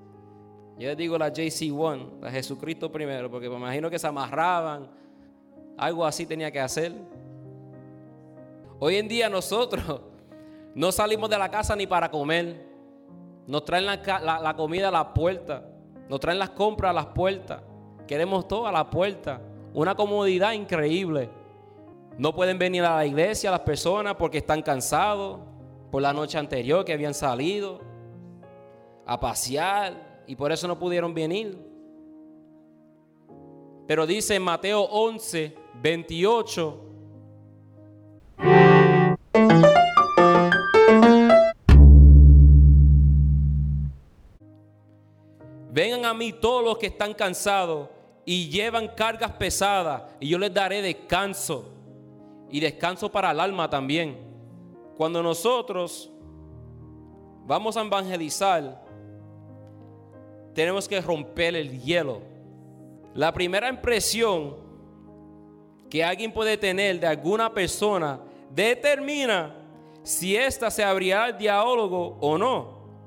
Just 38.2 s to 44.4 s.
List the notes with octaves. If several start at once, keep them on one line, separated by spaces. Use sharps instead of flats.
D3 F3 F#4 G4
A3
E3
D5
F5
D6
F3
F3
G6
A4
A3
A#3
E5
C#2 D3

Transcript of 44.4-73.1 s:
vengan a mí todos los que están cansados y llevan cargas pesadas y yo les daré descanso y descanso para el alma también. Cuando nosotros vamos a evangelizar, tenemos que romper el hielo. La primera impresión que alguien puede tener de alguna persona determina si ésta se abrirá al diálogo o no.